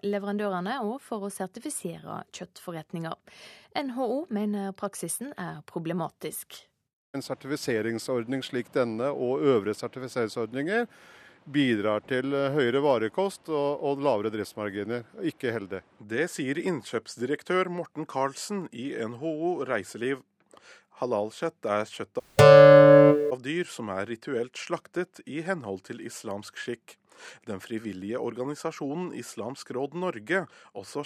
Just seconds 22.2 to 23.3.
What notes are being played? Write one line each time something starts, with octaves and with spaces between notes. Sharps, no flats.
D3 C#5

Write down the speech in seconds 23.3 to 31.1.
av dyr som er rituelt slaktet i henhold til islamsk skikk. Den frivillige organisasjonen Islamsk råd Norge, også